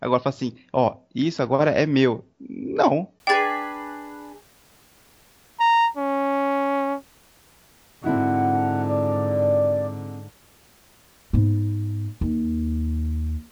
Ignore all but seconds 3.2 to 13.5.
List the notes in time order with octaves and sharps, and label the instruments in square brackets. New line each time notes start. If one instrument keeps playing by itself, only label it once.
[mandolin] D4 G#4 B4 [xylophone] G5 A6
[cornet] A#5
C#4
[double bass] G#2 D3 [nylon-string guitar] C4 E4 F#4 [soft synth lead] F#5
[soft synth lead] D5
[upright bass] G#2 B3
D#2